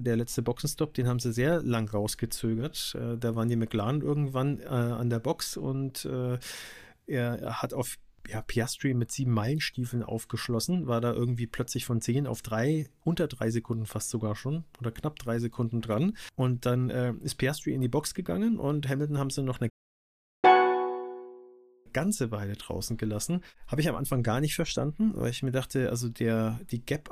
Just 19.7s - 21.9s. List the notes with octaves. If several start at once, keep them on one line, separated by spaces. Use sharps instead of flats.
F#4 B4 F#5 G#5 A5 C#6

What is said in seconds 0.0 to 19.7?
Der letzte Boxenstopp, den haben sie sehr lang rausgezögert. Äh, da waren die McLaren irgendwann äh, an der Box und äh, er hat auf ja, Piastri mit sieben Meilenstiefeln aufgeschlossen, war da irgendwie plötzlich von zehn auf drei, unter drei Sekunden fast sogar schon oder knapp drei Sekunden dran. Und dann äh, ist Piastri in die Box gegangen und Hamilton haben sie noch eine